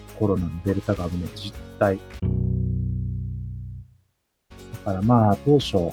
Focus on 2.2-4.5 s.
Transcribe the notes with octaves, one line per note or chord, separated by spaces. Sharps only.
B1 F#2